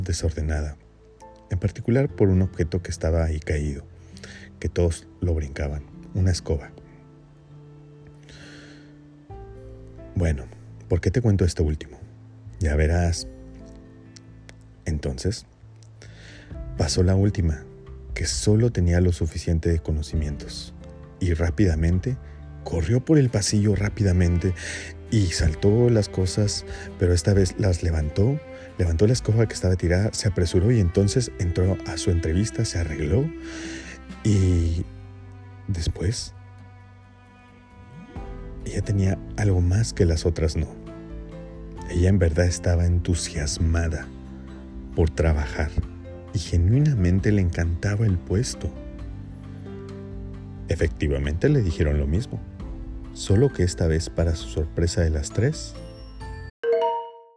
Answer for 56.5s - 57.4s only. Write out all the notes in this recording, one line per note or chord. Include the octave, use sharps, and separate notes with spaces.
A#4
E5
A#5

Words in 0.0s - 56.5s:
desordenada, en particular por un objeto que estaba ahí caído, que todos lo brincaban, una escoba. Bueno, ¿por qué te cuento esto último? Ya verás. Entonces, pasó la última, que solo tenía lo suficiente de conocimientos y rápidamente corrió por el pasillo rápidamente y saltó las cosas, pero esta vez las levantó, levantó la escoba que estaba tirada, se apresuró y entonces entró a su entrevista, se arregló y después ella tenía algo más que las otras no. Ella en verdad estaba entusiasmada por trabajar y genuinamente le encantaba el puesto. Efectivamente le dijeron lo mismo, solo que esta vez para su sorpresa de las tres,